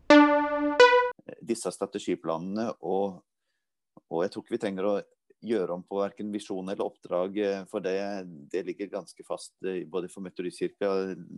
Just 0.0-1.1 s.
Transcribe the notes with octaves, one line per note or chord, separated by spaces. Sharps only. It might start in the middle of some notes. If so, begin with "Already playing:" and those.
D4
B4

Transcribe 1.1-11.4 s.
disse strategiplanene og og jeg tror ikke vi trenger å gjøre om på verken visjon eller oppdrag, eh, for det, det ligger ganske fast eh, både for Metodistkirka